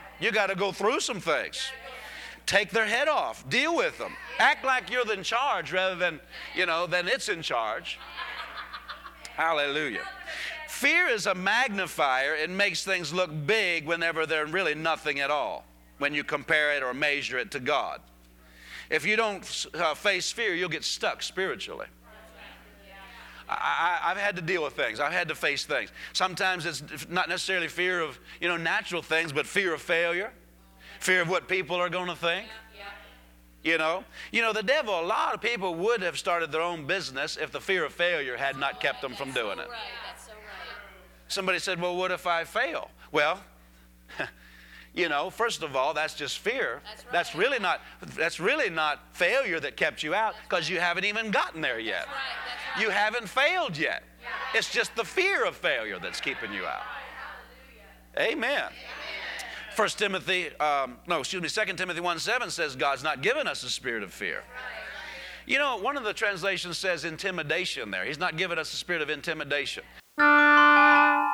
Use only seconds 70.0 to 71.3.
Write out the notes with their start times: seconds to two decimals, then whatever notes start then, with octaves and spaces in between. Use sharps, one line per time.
70.19 D4 F6 A6
70.39 D6
70.57 C6
70.76 G#5
70.91 B5
70.95 A5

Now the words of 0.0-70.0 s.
You got to go through some things. Take their head off. Deal with them. Act like you're in charge rather than, you know, than it's in charge. Hallelujah. Fear is a magnifier. It makes things look big whenever they're really nothing at all when you compare it or measure it to God. If you don't uh, face fear, you'll get stuck spiritually. I, have had to deal with things. I've had to face things. Sometimes it's not necessarily fear of you know natural things, but fear of failure, fear of what people are going to think. You know, you know the devil. A lot of people would have started their own business if the fear of failure had not oh, kept them from doing it. Somebody said, "Well, what if I fail?" Well. you know first of all that's just fear that's, right. that's, really not that's really not failure that kept you out because you haven't even gotten there yet that's right. That's right. you haven't failed yet yeah. it's just the fear of failure that's keeping you out amen First Timothy, um, no, excuse me, Second Timothy 1 7 says God's not given us a spirit of fear. You know, one of the translations says intimidation there. He's not given us a spirit of intimidation.